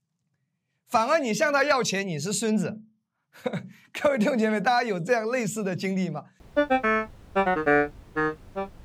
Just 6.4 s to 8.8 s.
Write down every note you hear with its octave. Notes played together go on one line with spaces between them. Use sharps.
D4
C4
A3
G3
F#3
D#3
D3
D#3
G3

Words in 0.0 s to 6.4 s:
反而你向他要钱，你是孙子。各位弟兄姐妹，大家有这样类似的经历吗？